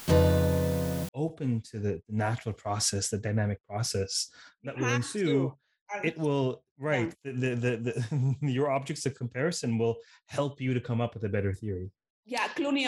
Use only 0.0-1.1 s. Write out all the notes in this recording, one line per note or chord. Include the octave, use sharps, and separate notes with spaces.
F2 C#3 F3 D#4 B4 D5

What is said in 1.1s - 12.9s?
open to the, the natural process, the dynamic process that will ensue. To it will right yeah. the, the, the, your objects of comparison will help you to come up with a better theory. Yeah clooney